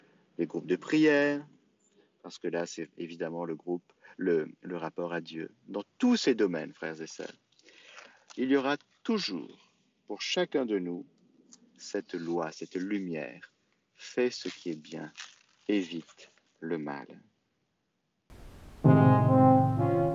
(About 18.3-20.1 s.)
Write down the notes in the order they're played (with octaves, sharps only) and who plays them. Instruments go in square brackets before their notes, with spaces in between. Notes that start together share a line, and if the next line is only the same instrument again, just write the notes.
[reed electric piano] A2 C3 D#3 [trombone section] G#3 C4
[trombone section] C4
C#4 F4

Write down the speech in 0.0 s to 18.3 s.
des groupes de prière, parce que là, c'est évidemment le groupe, le, rapport à Dieu. Dans tous ces domaines, frères et sœurs, il y aura toujours, pour chacun de nous, cette loi, cette lumière. Fais ce qui est bien, évite le mal.